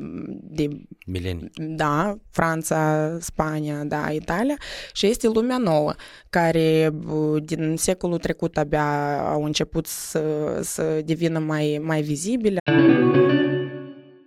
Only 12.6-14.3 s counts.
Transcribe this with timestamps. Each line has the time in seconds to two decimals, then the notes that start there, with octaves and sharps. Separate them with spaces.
12.68 D3 D4 E4
12.78 C#3 C#4
12.84 B2 B3 G4
12.99 F#4
13.14 C#3 C#4 F#4
13.29 D4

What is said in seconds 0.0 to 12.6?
de... Milenii. Da, Franța, Spania, da, Italia. Și este lumea nouă, care din secolul trecut abia au început să, să devină mai, mai vizibile.